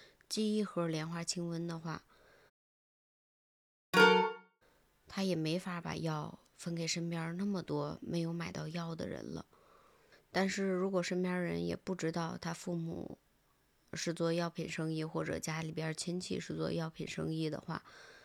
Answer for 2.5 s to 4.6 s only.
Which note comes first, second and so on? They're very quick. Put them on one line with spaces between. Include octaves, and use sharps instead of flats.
F#3 A#4 A4